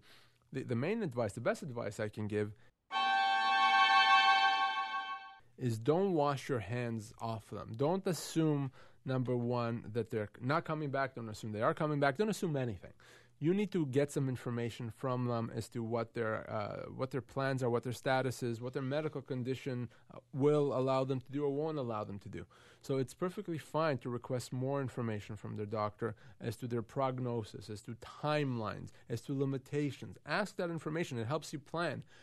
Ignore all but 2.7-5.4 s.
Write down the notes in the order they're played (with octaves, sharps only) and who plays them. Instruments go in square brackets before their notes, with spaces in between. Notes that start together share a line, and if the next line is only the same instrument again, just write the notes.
[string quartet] G5 A5 C#6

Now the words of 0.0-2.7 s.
the, the main advice, the best advice I can give